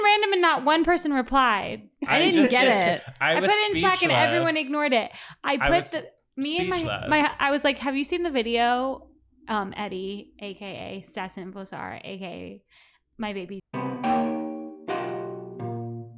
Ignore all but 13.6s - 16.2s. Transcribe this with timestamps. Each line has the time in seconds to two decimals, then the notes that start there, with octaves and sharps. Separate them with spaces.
13.74 C2 C3 B3
14.04 A#3 D#4 G4 C#5 F#5 G5
14.88 B1 F4 G4 D#5 F#5
15.59 A#2